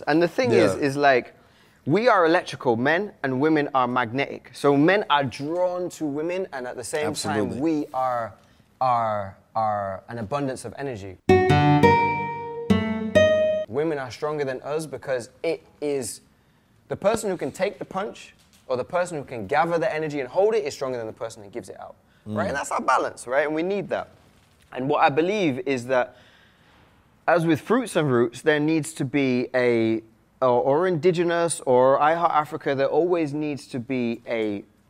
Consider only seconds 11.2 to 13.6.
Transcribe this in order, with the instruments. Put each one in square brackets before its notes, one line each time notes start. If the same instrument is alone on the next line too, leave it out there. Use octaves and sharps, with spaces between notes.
[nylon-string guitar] F#4
D3
A#4
A3
D#5